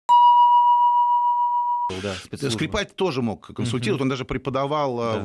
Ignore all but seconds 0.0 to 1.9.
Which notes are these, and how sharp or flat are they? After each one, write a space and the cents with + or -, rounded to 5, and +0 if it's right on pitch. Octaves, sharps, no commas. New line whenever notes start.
B5 -40